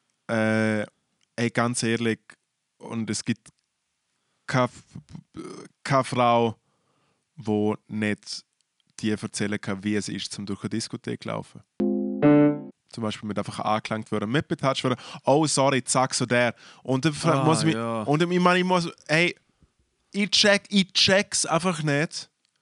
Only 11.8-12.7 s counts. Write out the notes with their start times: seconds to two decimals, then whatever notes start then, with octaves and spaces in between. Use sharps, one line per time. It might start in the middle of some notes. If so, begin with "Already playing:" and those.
Already playing: G#3 C4 F4
12.22 D3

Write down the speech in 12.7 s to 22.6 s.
Zum Beispiel mit einfach angelangt werden, mit betatscht werden, oh sorry, zack, so der. Und dann Ah, muss ich, ja. und ich meine, ich muss, ey, ich check, ich check's einfach nicht,